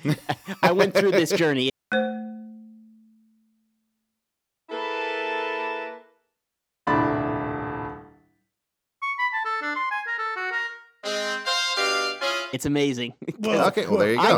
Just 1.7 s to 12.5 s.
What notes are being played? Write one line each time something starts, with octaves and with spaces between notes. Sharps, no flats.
A3 C5
A#3 E4 G#4 A4 B4 A5
D#1 C2 A2 D4 B5 A6
C#6
B5
A5
A4
D4
C6
G#5
A#4
A4
F#4
A#4
G#3 C4
C5 F5
B2 D4 G4 F5
C#4 E4 F4 G#4 F5 G#5